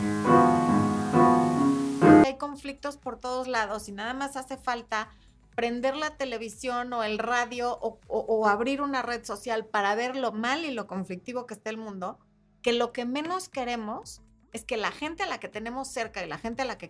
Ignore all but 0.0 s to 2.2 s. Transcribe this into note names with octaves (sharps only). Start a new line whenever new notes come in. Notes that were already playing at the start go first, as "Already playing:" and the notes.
Already playing: G#2
F3 B3 F#4 B4
G#2
F3 B3 F#4 B4
C#3
F3 G#3 D#4 G#4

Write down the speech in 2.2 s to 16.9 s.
hay conflictos por todos lados y nada más hace falta prender la televisión o el radio o, o abrir una red social para ver lo mal y lo conflictivo que está el mundo, que lo que menos queremos es que la gente a la que tenemos cerca y la gente a la que